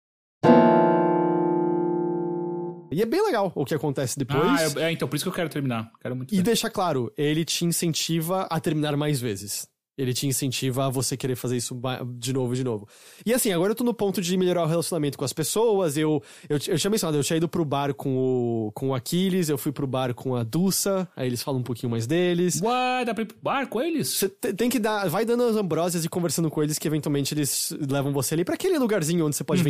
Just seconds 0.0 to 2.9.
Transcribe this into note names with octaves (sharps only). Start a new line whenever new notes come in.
D#3 F3 A#3 B3 C#4 E4